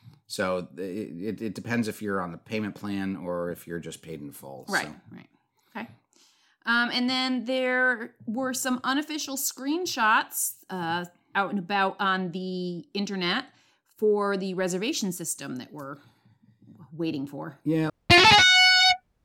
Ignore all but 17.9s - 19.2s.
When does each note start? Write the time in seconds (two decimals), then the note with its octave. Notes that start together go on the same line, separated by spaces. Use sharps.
18.11 F4
18.18 F#4
18.25 A4
18.32 G#4
18.39 F#5